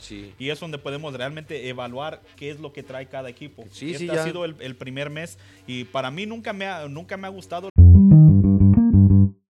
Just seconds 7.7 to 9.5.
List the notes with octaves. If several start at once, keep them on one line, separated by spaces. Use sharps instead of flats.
F2
G3
D#3
G2
G2
G2
A#3
G2
G2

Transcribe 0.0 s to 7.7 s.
Sí. Y es donde podemos realmente evaluar qué es lo que trae cada equipo. Sí, este sí, ha ya. sido el, el primer mes y para mí nunca me, ha, nunca me ha gustado